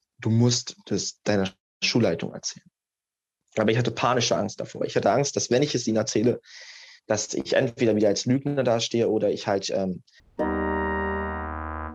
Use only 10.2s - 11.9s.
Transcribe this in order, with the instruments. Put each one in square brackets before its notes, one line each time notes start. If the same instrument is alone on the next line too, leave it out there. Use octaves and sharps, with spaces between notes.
[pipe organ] D#2 [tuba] G3 [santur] B3 D#4 D#5 [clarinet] A#5